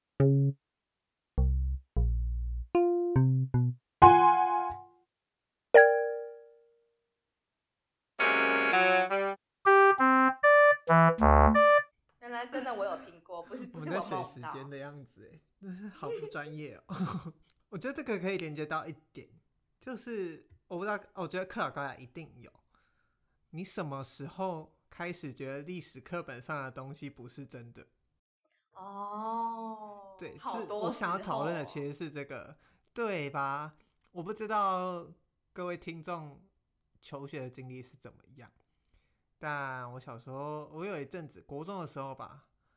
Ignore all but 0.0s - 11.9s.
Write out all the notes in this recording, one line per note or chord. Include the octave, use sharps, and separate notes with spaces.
C#3
C2
A#1
F4
C3
B2
F4 F#5 G#5 C6
A#4 D5 G5 G#6
F#2 C3 G#3 A#3 C#4
F3 F#3
G3
G4
C4
D5
E3
D2
D5